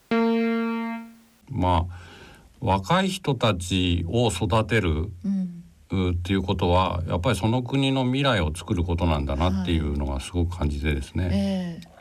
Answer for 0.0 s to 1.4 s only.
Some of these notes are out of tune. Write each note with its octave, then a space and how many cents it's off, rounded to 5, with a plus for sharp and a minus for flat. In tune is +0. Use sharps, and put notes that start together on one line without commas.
A#3 -35